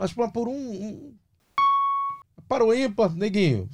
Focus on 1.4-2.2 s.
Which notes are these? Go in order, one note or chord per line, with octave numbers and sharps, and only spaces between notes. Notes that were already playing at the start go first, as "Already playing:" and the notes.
C#6